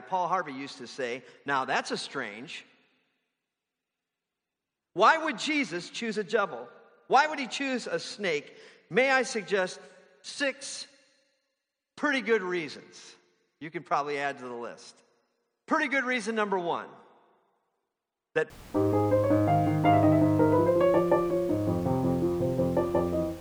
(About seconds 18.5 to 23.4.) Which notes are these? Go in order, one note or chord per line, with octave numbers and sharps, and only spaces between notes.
G#2 G4
G#2 G#4
G#2 C5
C#5
G#2
D#3 F5
D#3
G#2 F5
E5
D#3 D#5
E5
G#2
G#2 A#4
B4
F3
C5
F3
C#5
F3 D5
F3 D5
F3 C#5
G#2
F2
C3
F2
F3
C3 C5
F2 C5
F3 D5
F2 D5
E3 D#5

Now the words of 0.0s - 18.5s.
Paul Harvey, used to say, Now that's a strange. Why would Jesus choose a devil? Why would he choose a snake? May I suggest six pretty good reasons? You can probably add to the list. Pretty good reason number one that